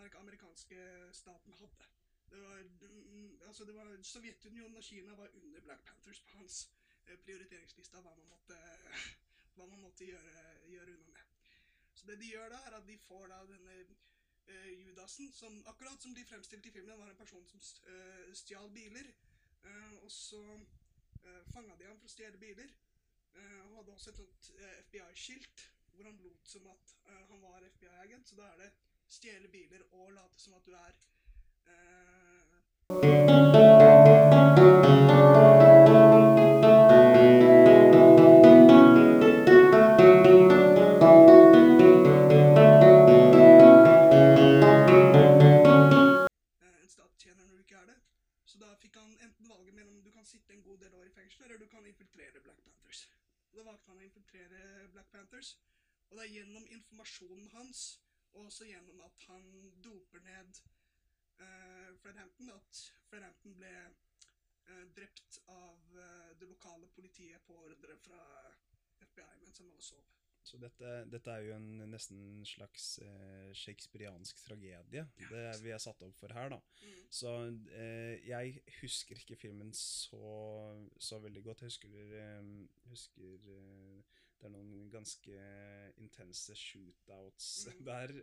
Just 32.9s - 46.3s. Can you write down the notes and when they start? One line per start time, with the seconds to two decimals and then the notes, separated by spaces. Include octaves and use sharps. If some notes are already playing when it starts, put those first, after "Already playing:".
Already playing: F#3 D4
33.03 D3
33.28 C#4
33.54 A3
33.80 D3
34.05 D3
34.32 C#4
34.56 F#3
34.83 C#3
35.09 D4
35.34 A3
35.60 E4
35.86 A3
36.12 A3
36.37 G#4
36.63 A3
36.89 B2
37.14 B2
37.41 E4
37.66 G#3
37.93 E3
38.18 E3
38.44 B3
38.69 C#4
38.96 G#3
39.21 A4
39.47 F#4
39.72 A3
39.98 F#3
40.24 F#3
40.50 D4
40.76 G#3
41.01 E3
41.28 F#4
41.53 B3
41.79 F#3
42.05 D3
42.30 D3
42.56 A3
42.81 F#3
43.07 B2
43.33 E4
43.59 C#4
43.85 E3
44.11 C#3
44.36 C#3
44.62 G#3
44.88 F#3
45.14 D3
45.40 D3
45.65 C#4
45.91 C#4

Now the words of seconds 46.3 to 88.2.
eh, en statstjener når du ikke er det. Så da fikk han enten valget mellom du kan sitte en god del år i fengsel, eller du kan infiltrere Black Panthers. Da valgte han å infiltrere Black Panthers. Og det er gjennom informasjonen hans, og også gjennom at han doper ned uh, Fred Hampton, at Fred Hampton ble uh, drept av uh, det lokale politiet på ordre fra FBI mens han lå og sov. Så dette, dette er jo en nesten slags eh, shakespeariansk tragedie det vi er satt opp for her, da. Mm. Så eh, jeg husker ikke filmen så, så veldig godt. Jeg husker, eh, husker eh, det er noen ganske intense shootouts Mm. der.